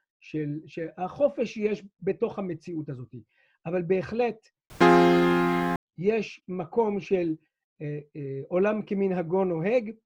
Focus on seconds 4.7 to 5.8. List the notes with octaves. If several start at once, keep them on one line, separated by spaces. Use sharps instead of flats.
F3 C4 F4 G#4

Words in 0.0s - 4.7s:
של, שהחופש שיש בתוך המציאות הזאת. אבל בהחלט